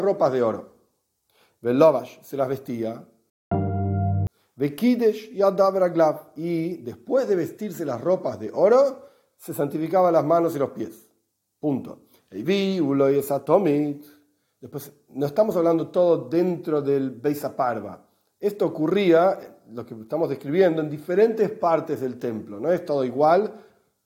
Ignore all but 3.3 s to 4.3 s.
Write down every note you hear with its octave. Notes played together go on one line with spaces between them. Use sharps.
G2 D#3 G3 F5